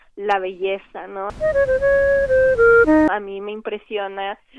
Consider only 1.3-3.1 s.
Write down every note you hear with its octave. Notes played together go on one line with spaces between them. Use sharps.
D#5
C#5
C5
C#5
C5
A#4
D#4